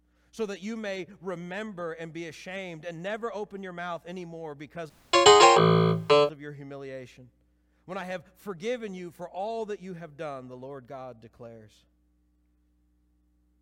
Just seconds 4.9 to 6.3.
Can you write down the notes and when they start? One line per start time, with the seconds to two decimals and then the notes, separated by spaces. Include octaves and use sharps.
5.13 F4 C#5
5.26 D#4 G#4 D#5 F#5 G#5 C6
5.40 F4 A#4 C5 C#5 G5 G#5
5.57 A1
6.10 D3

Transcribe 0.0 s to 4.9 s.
so that you may remember and be ashamed, and never open your mouth anymore because